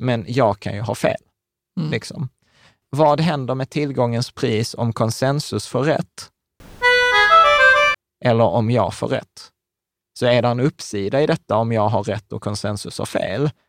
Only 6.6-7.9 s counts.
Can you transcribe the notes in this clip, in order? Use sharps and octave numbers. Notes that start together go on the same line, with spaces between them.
B4
G#4
E5
D5
C5
D5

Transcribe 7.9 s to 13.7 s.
eller om jag får rätt? Så är det en uppsida i detta om jag har rätt och konsensus har fel?